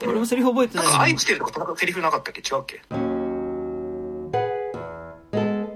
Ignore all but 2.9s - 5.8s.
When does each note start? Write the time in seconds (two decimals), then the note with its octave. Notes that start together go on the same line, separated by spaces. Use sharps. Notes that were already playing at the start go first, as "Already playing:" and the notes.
2.91 D#2 F#3 C#4
4.33 G#4 B4 F#5
4.74 E2
5.33 G#3 B3 A4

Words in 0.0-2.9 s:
俺もセリフ覚えてない。なんか愛してるとかセリフなかったっけ違うっけ？